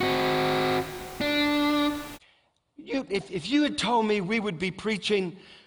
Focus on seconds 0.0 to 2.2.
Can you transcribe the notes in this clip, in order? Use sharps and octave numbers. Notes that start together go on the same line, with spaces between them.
C4 F#4
D4